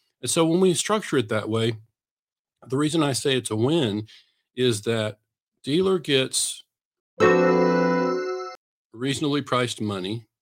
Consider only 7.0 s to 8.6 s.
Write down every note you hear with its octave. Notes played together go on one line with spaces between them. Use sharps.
F3 C4 D4 F#4 A4 B4 C5 E6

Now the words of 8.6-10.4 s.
reasonably priced money.